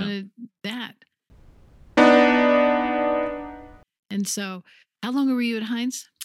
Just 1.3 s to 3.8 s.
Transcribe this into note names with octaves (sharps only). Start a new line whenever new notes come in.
B3 D4 D#4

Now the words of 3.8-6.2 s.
And so, how long were you at Heinz?